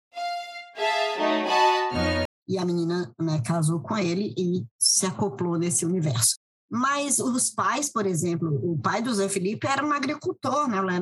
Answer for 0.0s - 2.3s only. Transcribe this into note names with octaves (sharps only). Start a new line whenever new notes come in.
F5
G#4 E5 F5 A5
F#3 A3 D#4
F#4 D#5 G#5 A5 B5
F2 B3 D#4 C#5 F6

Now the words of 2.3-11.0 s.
e a menina né, casou com ele e se acoplou nesse universo. Mas os pais, por exemplo, o pai do Zé Felipe era um agricultor, né?